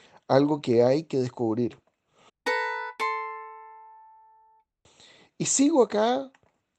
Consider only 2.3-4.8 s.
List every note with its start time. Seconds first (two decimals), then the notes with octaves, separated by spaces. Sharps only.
2.46 A4 B4 A#5
3.00 A4 C6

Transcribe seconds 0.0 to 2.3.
algo que hay que descubrir.